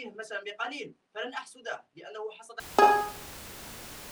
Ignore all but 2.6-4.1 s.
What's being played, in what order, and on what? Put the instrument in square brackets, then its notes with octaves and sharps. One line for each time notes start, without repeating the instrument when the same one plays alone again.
[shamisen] G#4